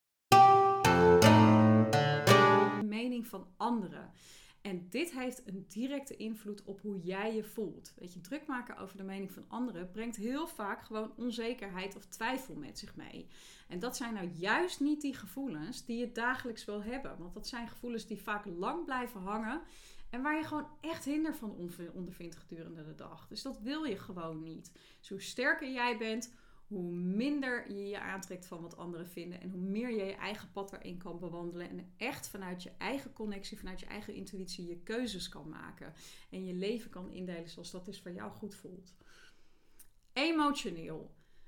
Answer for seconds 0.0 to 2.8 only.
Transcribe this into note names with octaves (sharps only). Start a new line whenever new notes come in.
G4
F2 A4
A2 D4 D#4
D3
G3 G#3 D4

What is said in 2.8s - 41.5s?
mening van anderen. En dit heeft een directe invloed op hoe jij je voelt. Weet je, druk maken over de mening van anderen brengt heel vaak gewoon onzekerheid of twijfel met zich mee. En dat zijn nou juist niet die gevoelens die je dagelijks wil hebben. Want dat zijn gevoelens die vaak lang blijven hangen. En waar je gewoon echt hinder van ondervindt gedurende de dag. Dus dat wil je gewoon niet. Dus hoe sterker jij bent, hoe minder je je aantrekt van wat anderen vinden. En hoe meer je je eigen pad erin kan bewandelen. En echt vanuit je eigen connectie, vanuit je eigen intuïtie je keuzes kan maken. En je leven kan indelen zoals dat is voor jou goed voelt. Emotioneel.